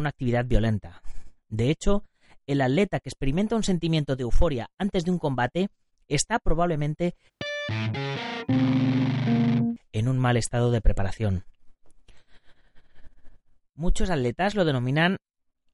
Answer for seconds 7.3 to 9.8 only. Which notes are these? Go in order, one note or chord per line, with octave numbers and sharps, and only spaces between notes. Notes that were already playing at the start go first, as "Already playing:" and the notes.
D5
A2
C#3 G#4
B3 A#4
D2 B2 C4
A#3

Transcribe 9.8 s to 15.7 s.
en un mal estado de preparación. Muchos atletas lo denominan